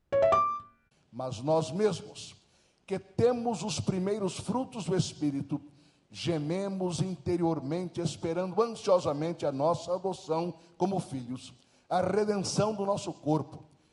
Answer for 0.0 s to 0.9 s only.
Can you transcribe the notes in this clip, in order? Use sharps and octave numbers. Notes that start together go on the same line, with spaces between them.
C#5
E5
D6